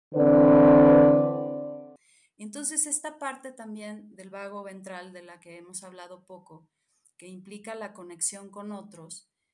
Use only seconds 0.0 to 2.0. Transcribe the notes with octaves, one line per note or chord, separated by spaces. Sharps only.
D3 E3 C4 B4 D5